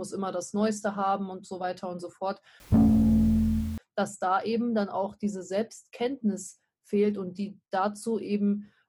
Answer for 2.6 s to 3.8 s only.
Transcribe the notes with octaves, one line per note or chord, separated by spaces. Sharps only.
E1 G2 A3 C#4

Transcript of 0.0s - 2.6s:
muss immer das Neueste haben und so weiter und so fort,